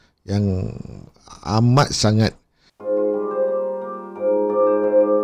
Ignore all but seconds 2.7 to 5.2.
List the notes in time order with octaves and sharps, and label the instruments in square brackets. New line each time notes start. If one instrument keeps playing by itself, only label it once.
[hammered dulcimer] G#2 F4
F4
G3 G4
C5
A#3
A#3
G#2 A#4
G#2 D5
C5
G#2 C5
D5